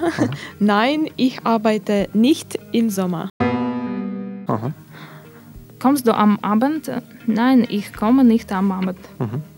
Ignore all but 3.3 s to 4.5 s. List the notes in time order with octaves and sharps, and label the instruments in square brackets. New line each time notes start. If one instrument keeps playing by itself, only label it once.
[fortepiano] B2 [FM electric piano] A#3
[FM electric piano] G3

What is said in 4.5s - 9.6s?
Ага. Kommst du am Abend? Nein, ich komme nicht am Abend.